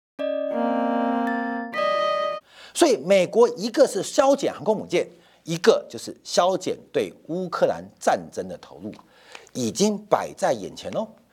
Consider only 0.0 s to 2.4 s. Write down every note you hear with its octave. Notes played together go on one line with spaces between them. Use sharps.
C#4 D5 D#5
A#3 C4
A6
D5 D#5 B6